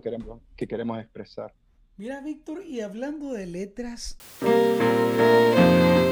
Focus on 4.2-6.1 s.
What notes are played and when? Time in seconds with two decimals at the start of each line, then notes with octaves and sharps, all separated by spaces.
4.42 C3 G3 A#3 A#4
4.80 A#2 G3 C4 A#4
5.18 A#2 A3 D4 A#4
5.56 F2 C3 F3 A#3 D#4 C5
5.96 C3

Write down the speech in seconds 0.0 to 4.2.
que queremos, que queremos expresar. Mira, Víctor, y hablando de letras,